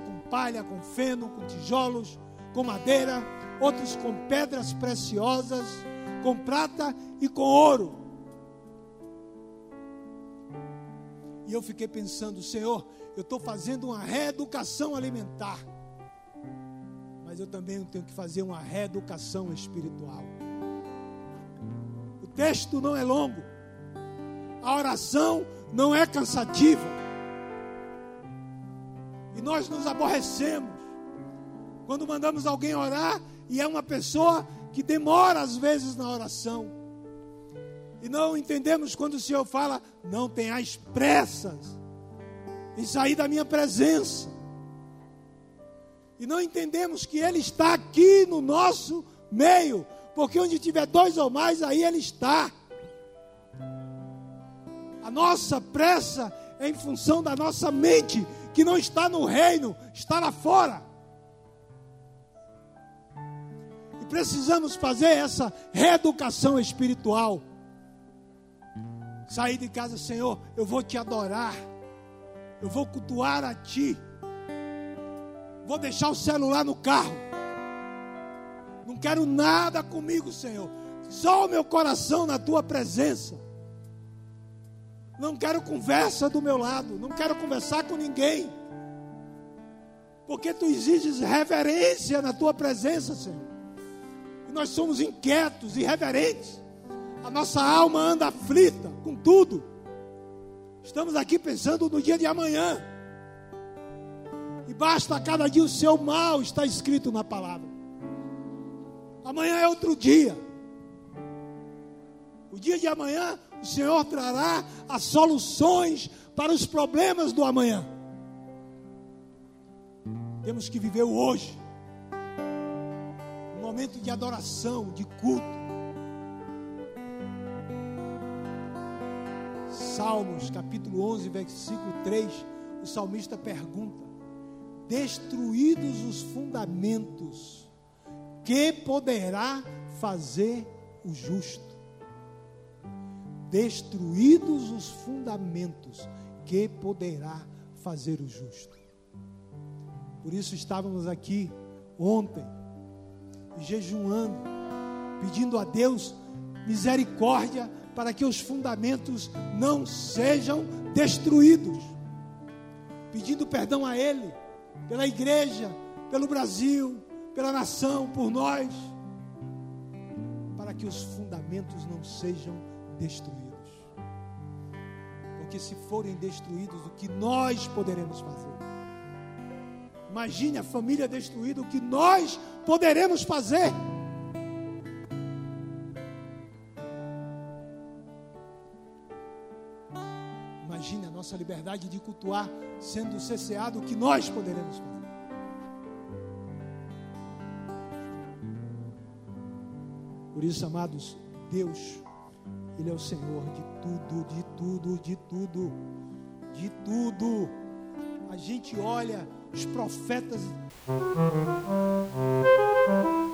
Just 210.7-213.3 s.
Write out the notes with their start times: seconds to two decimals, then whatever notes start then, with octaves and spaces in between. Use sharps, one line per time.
210.88 C3
211.00 F#4
211.15 E3
211.31 D#3
211.46 F4
211.64 G3
212.08 C3
212.44 C5
212.58 G#4
212.74 C5
212.87 G3
213.03 E4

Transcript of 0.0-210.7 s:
com palha, com feno, com tijolos, com madeira, outros com pedras preciosas, com prata e com ouro. E eu fiquei pensando, Senhor, eu estou fazendo uma reeducação alimentar, mas eu também tenho que fazer uma reeducação espiritual. O texto não é longo, a oração não é cansativa, e nós nos aborrecemos quando mandamos alguém orar e é uma pessoa que demora às vezes na oração. E não entendemos quando o Senhor fala: não tenhais pressas em sair da minha presença. E não entendemos que Ele está aqui no nosso meio, porque onde tiver dois ou mais, aí Ele está. A nossa pressa é em função da nossa mente, que não está no reino, está lá fora. precisamos fazer essa reeducação espiritual. Sair de casa, Senhor, eu vou te adorar, eu vou cultuar a Ti, vou deixar o celular no carro, não quero nada comigo, Senhor, só o meu coração na Tua presença. Não quero conversa do meu lado, não quero conversar com ninguém, porque Tu exiges reverência na Tua presença, Senhor. E nós somos inquietos, irreverentes. A nossa alma anda aflita com tudo. Estamos aqui pensando no dia de amanhã. E basta a cada dia o seu mal, está escrito na palavra. Amanhã é outro dia. O dia de amanhã, o Senhor trará as soluções para os problemas do amanhã. Temos que viver o hoje momento de adoração, de culto. Salmos, capítulo 11, versículo 3, o salmista pergunta: Destruídos os fundamentos, que poderá fazer o justo? Destruídos os fundamentos, que poderá fazer o justo. Por isso estávamos aqui ontem, jejuando, pedindo a Deus misericórdia para que os fundamentos não sejam destruídos. Pedindo perdão a Ele, pela igreja, pelo Brasil, pela nação, por nós, para que os fundamentos não sejam destruídos. Porque se forem destruídos, o que nós poderemos fazer? Imagine a família destruída, o que nós poderemos fazer? Nossa liberdade de cultuar sendo cesseado, o que nós poderemos fazer? Por isso, amados, Deus, Ele é o Senhor de tudo, de tudo, de tudo, de tudo. A gente olha os profetas